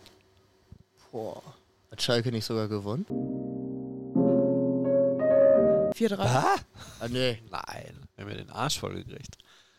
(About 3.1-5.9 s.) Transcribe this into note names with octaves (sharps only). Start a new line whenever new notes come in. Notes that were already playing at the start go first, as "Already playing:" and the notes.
Already playing: C#2 C3 G3 A#3 D#4
C3 F3 G#3 C#4
C#5
D#5
C#5
D#5
D#2 C#3 G3 A#3 D#5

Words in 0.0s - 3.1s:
Boah. Hat Schalke nicht sogar gewonnen?